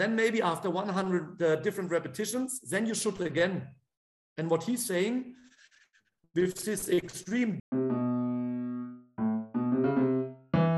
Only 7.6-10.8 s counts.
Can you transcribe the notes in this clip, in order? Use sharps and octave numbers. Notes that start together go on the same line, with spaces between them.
C3
B2
A2
B2
C3
C#3
C3
E3